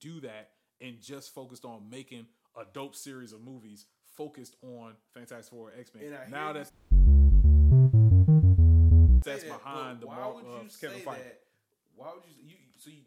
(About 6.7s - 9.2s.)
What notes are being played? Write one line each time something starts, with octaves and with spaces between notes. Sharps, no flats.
F#1
C#2
G1
D2
C3
A2
F#2
D#3
F#2
E2
E2
B1